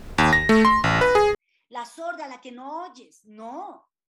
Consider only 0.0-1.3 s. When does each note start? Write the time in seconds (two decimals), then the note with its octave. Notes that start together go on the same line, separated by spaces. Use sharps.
0.18 D#2
0.33 A#6
0.49 A3
0.65 C6
0.84 A1
1.01 B4
1.15 G#4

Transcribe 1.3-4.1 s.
La sorda, la que no oyes. No,